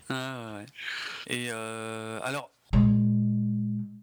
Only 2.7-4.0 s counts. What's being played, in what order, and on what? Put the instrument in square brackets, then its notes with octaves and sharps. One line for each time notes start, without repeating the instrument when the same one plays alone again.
[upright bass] A#2 G#3